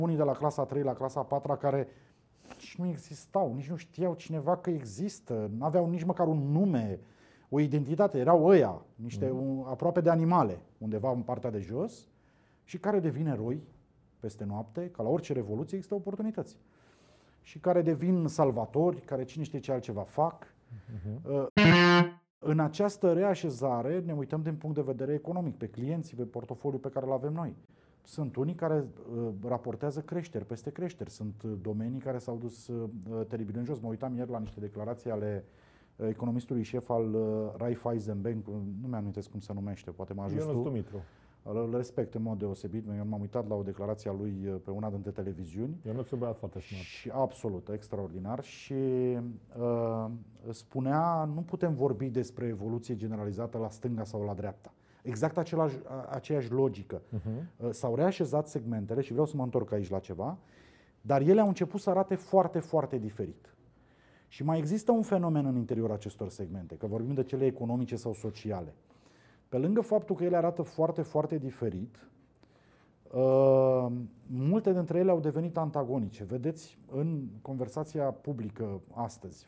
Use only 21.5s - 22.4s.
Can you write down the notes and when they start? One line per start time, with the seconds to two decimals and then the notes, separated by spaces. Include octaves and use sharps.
21.58 G#3
21.65 E3
21.72 F3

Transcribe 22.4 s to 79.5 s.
În această reașezare ne uităm din punct de vedere economic, pe clienții, pe portofoliul pe care îl avem noi. Sunt unii care uh, raportează creșteri peste creșteri, sunt uh, domenii care s-au dus uh, teribil în jos. Mă uitam ieri la niște declarații ale economistului șef al Raiffeisen Bank, nu mi-am cum se numește, poate mă ajut tu. Dumitru. Îl respect în mod deosebit. Eu m-am uitat la o declarație a lui pe una dintre televiziuni. Eu nu sunt băiat foarte smart. Și absolut, extraordinar. Și uh, spunea, nu putem vorbi despre evoluție generalizată la stânga sau la dreapta. Exact același, aceeași logică. Uh-huh. S-au reașezat segmentele și vreau să mă întorc aici la ceva, dar ele au început să arate foarte, foarte diferit. Și mai există un fenomen în interiorul acestor segmente, că vorbim de cele economice sau sociale. Pe lângă faptul că ele arată foarte, foarte diferit, uh, multe dintre ele au devenit antagonice. Vedeți, în conversația publică astăzi,